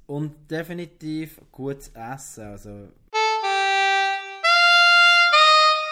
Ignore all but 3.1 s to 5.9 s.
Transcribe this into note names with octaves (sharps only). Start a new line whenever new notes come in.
A4
G4
F5
D#5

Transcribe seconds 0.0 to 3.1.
Und definitiv gutes Essen. Also,